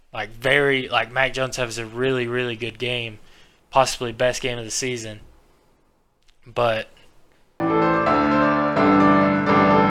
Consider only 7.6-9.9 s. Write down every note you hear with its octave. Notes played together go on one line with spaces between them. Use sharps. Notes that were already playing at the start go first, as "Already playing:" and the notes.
Already playing: A1 A2 E3 D5
A4
C5
D5
D2 D3 E5
C5
D5
A1 G2 D3 E5
D5
E5
A1 G2 D3 D5
A4